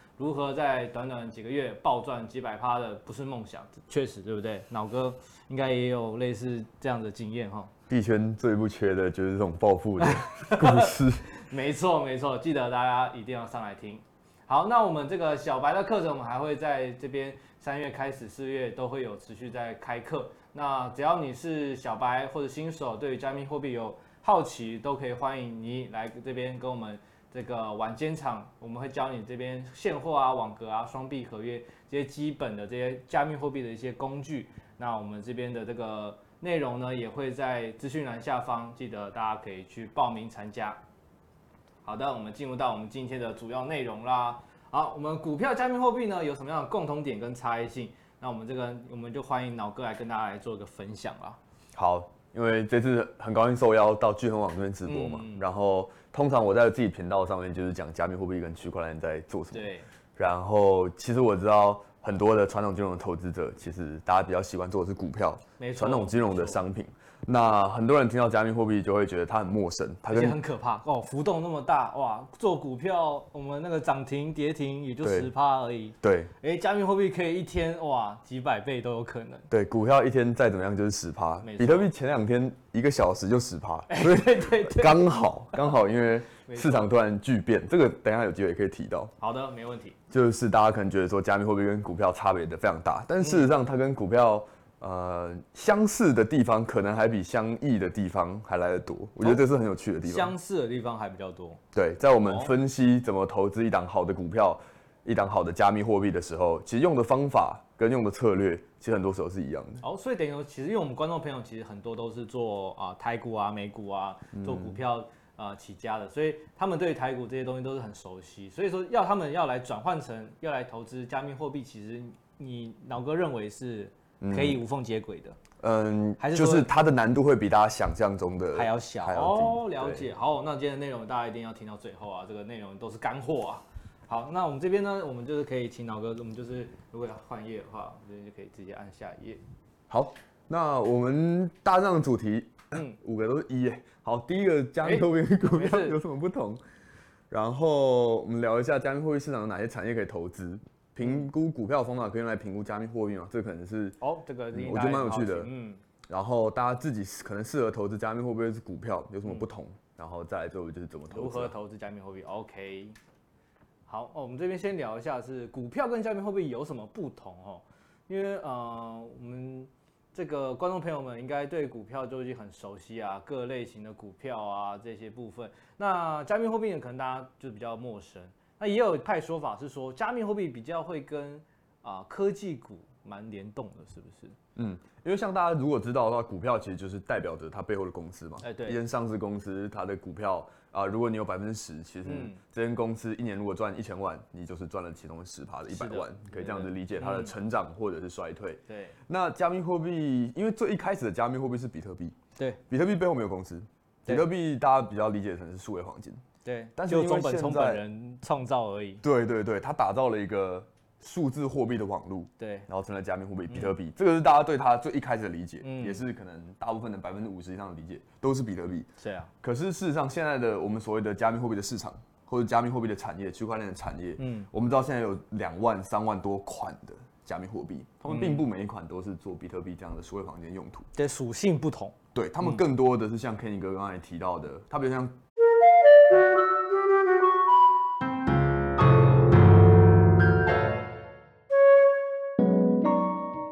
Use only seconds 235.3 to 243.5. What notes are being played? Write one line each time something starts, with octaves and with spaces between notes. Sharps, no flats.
A#4
F5
D5
F#4
E6
G4
G4
F#4
C#6
B5
C4
C#2
F1 A2 G#4 A5 C#6 D#6
A1 D2 G2 A#2
F6 G6 G#6
A4 B4 C#5 D#5 F5 A5
C#5
F#3 G#3 B3 C#4 B4
D#4 D5 A#5 C#6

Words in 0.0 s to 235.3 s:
如何在短短几个月暴赚几百趴的不是梦想，确实对不对？脑哥应该也有类似这样的经验哈。币圈最不缺的就是这种暴富的故事。没错，没错，记得大家一定要上来听。好，那我们这个小白的课程，我们还会在这边三月开始，四月都会有持续在开课。那只要你是小白或者新手，对于加密货币有好奇，都可以欢迎你来这边跟我们这个晚间场，我们会教你这边现货啊、网格啊、双币合约这些基本的这些加密货币的一些工具。那我们这边的这个。内容呢也会在资讯栏下方，记得大家可以去报名参加。好的，我们进入到我们今天的主要内容啦。好，我们股票加密货币呢有什么样的共同点跟差异性？那我们这个我们就欢迎脑哥来跟大家来做一个分享啦。好，因为这次很高兴受邀到聚恒网这边直播嘛，嗯、然后通常我在自己频道上面就是讲加密货币跟区块链在做什么。对。然后其实我知道。很多的传统金融的投资者，其实大家比较喜欢做的是股票，传统金融的商品。那很多人听到加密货币就会觉得它很陌生，它跟很可怕哦，浮动那么大哇！做股票我们那个涨停跌停也就十趴而已。对，哎，加密货币可以一天哇几百倍都有可能。对，股票一天再怎么样就是十趴，比特币前两天一个小时就十趴，对对对，刚好刚好，因为市场突然巨变，这个等一下有机会也可以提到。好的，没问题。就是大家可能觉得说加密货币跟股票差别的非常大，但事实上它跟股票。呃，相似的地方可能还比相异的地方还来得多，我觉得这是很有趣的地方。相似的地方还比较多。对，在我们分析怎么投资一档好的股票、一档好的加密货币的时候，其实用的方法跟用的策略，其实很多时候是一样的。哦，所以等于说，其实因为我们观众朋友其实很多都是做啊台股啊、美股啊，做股票啊起家的，所以他们对台股这些东西都是很熟悉。所以说，要他们要来转换成要来投资加密货币，其实你脑哥认为是？可以无缝接轨的，嗯，还是就是它的难度会比大家想象中的还要小哦。了解，好，那今天的内容大家一定要听到最后啊，这个内容都是干货啊。好，那我们这边呢，我们就是可以请老哥，我们就是如果要换页的话，我们这边就可以直接按下一页。好，那我们大致上的主题，嗯，五个都是一耶。好，第一个加密货币跟股票有什么不同？然后我们聊一下加密货币市场有哪些产业可以投资。评估股票的方法可以用来评估加密货币吗？这可能是哦，这个、嗯、我觉得蛮有趣的。嗯，然后大家自己可能适合投资加密货币是股票有什么不同？嗯、然后再来最后就是怎么投资？如何投资加密货币？OK，好哦，我们这边先聊一下是股票跟加密货币有什么不同哦？因为呃，我们这个观众朋友们应该对股票就已经很熟悉啊，各类型的股票啊这些部分。那加密货币呢，可能大家就比较陌生。那也有一派说法是说，加密货币比较会跟啊、呃、科技股蛮联动的，是不是？嗯，因为像大家如果知道的话，股票其实就是代表着它背后的公司嘛。哎，对，一间上市公司它的股票啊、呃，如果你有百分之十，其实这间公司一年如果赚一千万，你就是赚了其中十趴的一百万，可以这样子理解它的成长或者是衰退。对。那加密货币，因为最一开始的加密货币是比特币，对，比特币背后没有公司，比特币大家比较理解成是数位黄金。对，但是就中本聪本人创造而已。对对对，他打造了一个数字货币的网络，对，然后成了加密货币比特币，这个是大家对他最一开始的理解，也是可能大部分的百分之五十以上的理解都是比特币。是啊，可是事实上，现在的我们所谓的加密货币的市场或者加密货币的产业，区块链的产业，嗯，我们知道现在有两万三万多款的 加密货币，他们并不每一款都是做比特币这样的数位房间用途，对，属性不同，对他们更多的是像 Kenny 哥刚才提到的，它比如像